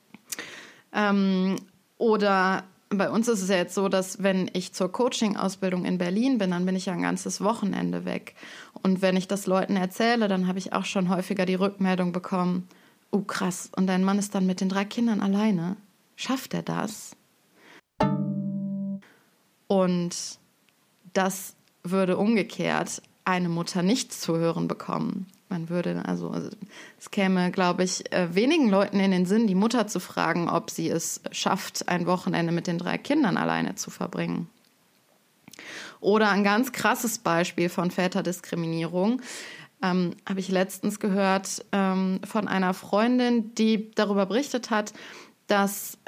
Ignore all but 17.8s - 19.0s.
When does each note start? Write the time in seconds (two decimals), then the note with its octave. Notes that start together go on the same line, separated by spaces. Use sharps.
18.00 D3 G3 G#3 D4 D#4 A4